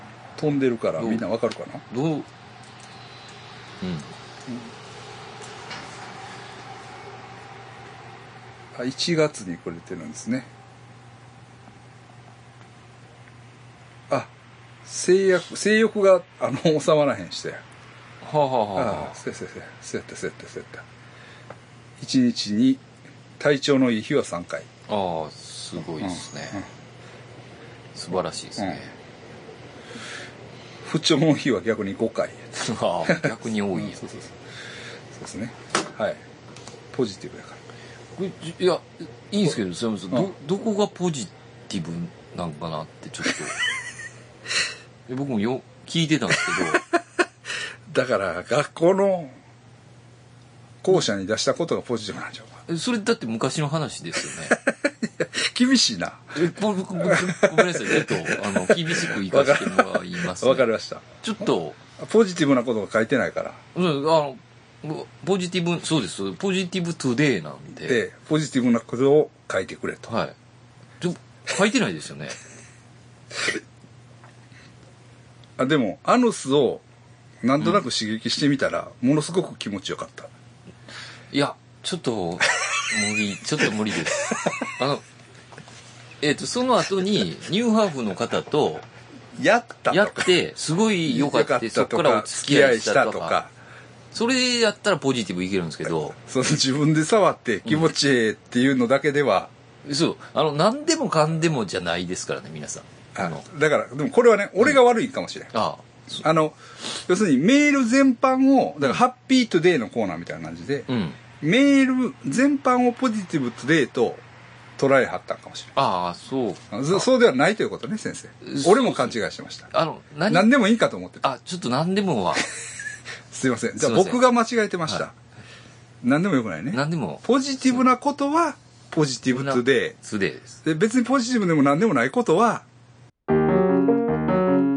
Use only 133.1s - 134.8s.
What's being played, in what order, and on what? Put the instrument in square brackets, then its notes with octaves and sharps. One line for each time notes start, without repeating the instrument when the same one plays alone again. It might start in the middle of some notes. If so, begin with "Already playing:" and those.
[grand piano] D#2 G4
F#3
C#3
A#3
D#2
F#3
C#3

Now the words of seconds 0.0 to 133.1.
飛んでるからみんなわかるかな？どう？うん。あ1月にこれ出てるんですね。あ性欲性欲があの収まらへんしてはあ、はあはああ。あそうやそうやそうや。ったそうやったそうやった。1日に 体調のいい日は3回。ああすごいですね、うんうん。素晴らしいですね、不調の日は逆に5回 ああ逆に多いやん そうそうそう。そうですね。はい。ポジティブやから。いやいいんですけどすみません。うんどどこがポジティブなんかなってちょっと。え僕もよ聞いてたんですだから学校の校舎に出したことがポジティブなんちゃうか。それだって昔の話ですよね厳しいな。えごめんなさいちょっとあの厳しく言かせてもらいます、ね、わかりました。ちょっとポジティブなことが書いてないから。うんあのポジティブそうです。ポジティブトゥデイなんで。でポジティブなことを書いてくれと。はい。ちょ書いてないですよね。あでもアヌスをなんとなく刺激してみたら、ものすごく気持ちよかった。いやちょっと無理ちょっと無理です。あのえっ、とその後にニューハーフの方とやったやってすごい良かったよそこからお付き合いしたとかそれやったらポジティブいけるんですけど。その自分で触って気持ちええっていうのだけでは、そう。あの何でもかんでもじゃないですからね皆さん。あの。だからでもこれはね俺が悪いかもしれん、あ。あの要するにメール全般をだからハッピートゥデイのコーナーみたいな感じで、うんメール全般をポジティブトゥデイと捉えはったんかもしれああそうないそそうではないということね先生。俺も勘違いしてました。あの何？何でもいいかと思ってた。あちょっと何でもは。すいません。じゃあ僕が間違えてました、は何でもよくないね。何でも。ポジティブなことはポジティブトゥデイ素でです。で別にポジティブでも何でもないことは